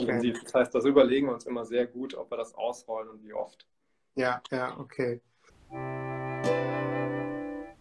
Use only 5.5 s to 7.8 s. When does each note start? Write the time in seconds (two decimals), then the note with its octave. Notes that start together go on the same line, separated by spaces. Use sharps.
5.71 C3 E4 D5 G5
6.44 D4 B4 C5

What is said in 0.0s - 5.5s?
intensiv. Das heißt, das überlegen wir uns immer sehr gut, ob wir das ausrollen und wie oft. Ja, ja, okay.